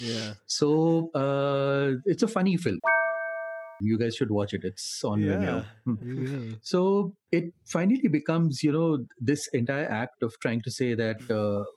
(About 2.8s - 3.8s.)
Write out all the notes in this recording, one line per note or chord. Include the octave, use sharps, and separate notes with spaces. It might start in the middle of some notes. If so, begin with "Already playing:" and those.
E5 A#5 D6 G6 C#7